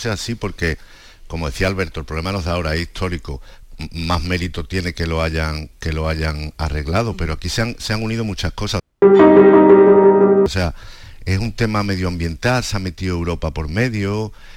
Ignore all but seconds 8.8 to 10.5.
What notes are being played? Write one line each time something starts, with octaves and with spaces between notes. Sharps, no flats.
G3
D#4
G3
D#4
G3
G3
G3
G3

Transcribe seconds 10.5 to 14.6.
O sea, es un tema medioambiental, se ha metido Europa por medio,